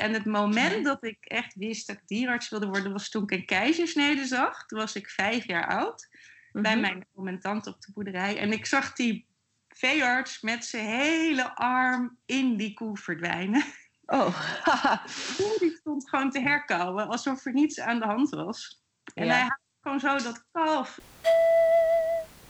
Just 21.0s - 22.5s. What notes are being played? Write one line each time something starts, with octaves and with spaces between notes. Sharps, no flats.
E5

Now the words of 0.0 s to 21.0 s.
En het moment dat ik echt wist dat ik dierenarts wilde worden, was toen ik een keizersnede zag. Toen was ik vijf jaar oud. bij Mhm. mijn tante op de boerderij. En ik zag die veearts met zijn hele arm in die koe verdwijnen. Oh, Die stond gewoon te herkauwen, alsof er niets aan de hand was. En Ja. hij had gewoon zo dat kalf.